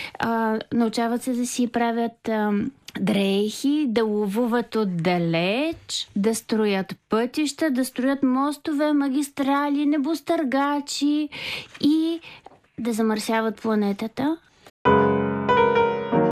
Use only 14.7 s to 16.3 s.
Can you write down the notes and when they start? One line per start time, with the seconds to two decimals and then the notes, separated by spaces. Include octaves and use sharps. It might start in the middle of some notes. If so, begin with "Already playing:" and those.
14.85 F#2 C#3 G#3 B4
15.49 B4
15.57 A#4
15.75 A#4
16.12 D#3 F#3 A#3